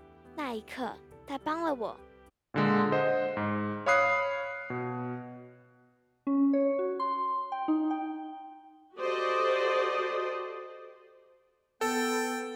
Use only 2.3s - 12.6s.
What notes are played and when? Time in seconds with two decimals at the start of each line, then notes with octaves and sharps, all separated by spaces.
2.54 A#2 D3 G#3
2.92 C5 D#5 F#5
3.37 G#2
3.86 C#5 F5 B5 D#6 F#6 C7
4.70 B2
6.27 C#4
6.53 C#5
6.79 F#4
7.00 C6
7.52 G5
7.68 D#4
7.90 G5
8.97 F#4 G4 A4 C5 D5 D#5
11.81 B3 A4 G5